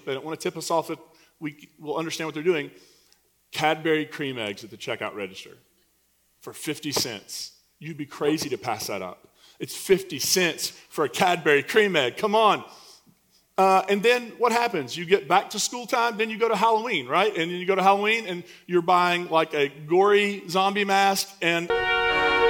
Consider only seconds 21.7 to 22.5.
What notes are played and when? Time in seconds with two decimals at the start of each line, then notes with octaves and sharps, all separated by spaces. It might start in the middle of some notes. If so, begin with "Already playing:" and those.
Already playing: F#4 A#4
22.09 F#2 D#3 F#3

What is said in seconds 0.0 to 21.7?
They don't want to tip us off that we will understand what they're doing. Cadbury cream eggs at the checkout register for 50 cents. You'd be crazy to pass that up. It's 50 cents for a Cadbury cream egg. Come on. Uh, and then what happens? You get back to school time, then you go to Halloween, right? And then you go to Halloween and you're buying like a gory zombie mask and